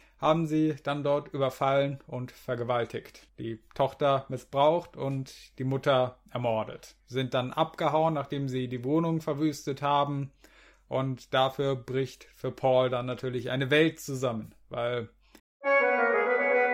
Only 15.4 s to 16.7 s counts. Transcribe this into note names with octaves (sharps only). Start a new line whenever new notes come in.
C#4 C#5
B3 B4
A#3 A#4
G#3 G#4
B3 B4
C#4 C#5
B3 B4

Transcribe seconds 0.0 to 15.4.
haben sie dann dort überfallen und vergewaltigt, die Tochter missbraucht und die Mutter ermordet. Sind dann abgehauen, nachdem sie die Wohnung verwüstet haben und dafür bricht für Paul dann natürlich eine Welt zusammen, weil